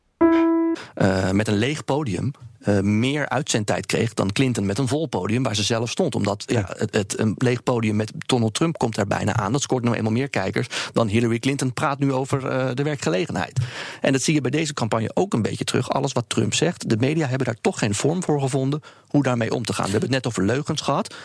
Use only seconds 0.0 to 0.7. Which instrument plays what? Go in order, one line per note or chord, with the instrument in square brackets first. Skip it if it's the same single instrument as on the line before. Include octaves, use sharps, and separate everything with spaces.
[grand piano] E4